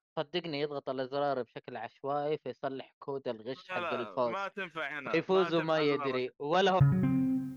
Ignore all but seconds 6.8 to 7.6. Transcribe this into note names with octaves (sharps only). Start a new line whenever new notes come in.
C#3
F#3
C4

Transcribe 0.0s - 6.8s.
صدقني يضغط الازرار بشكل عشوائي فيصلح كود الغش حق الفوز. ما تنفع هنا يفوز ما وما يدري ولا هو.